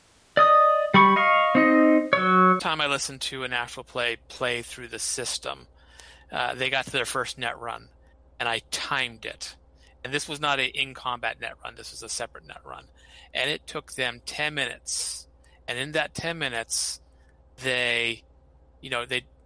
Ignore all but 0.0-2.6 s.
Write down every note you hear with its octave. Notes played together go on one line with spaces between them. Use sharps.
D5 D#5 D#6
G3 B5 C#6
D#5 F5 C#6
C4 D#4 D#5
F#3 C#5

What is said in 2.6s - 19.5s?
time I listened to an actual play play through the system. Uh, they got to their first net run, and I timed it. And this was not a in combat net run. This was a separate net run, and it took them ten minutes. And in that ten minutes, they you know, they